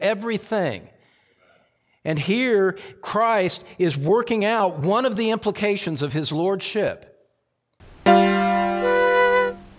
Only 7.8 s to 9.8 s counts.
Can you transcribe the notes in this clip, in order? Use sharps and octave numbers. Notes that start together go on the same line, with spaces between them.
G3 F4 F5
B4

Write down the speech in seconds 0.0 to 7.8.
everything. And here, Christ is working out one of the implications of his lordship.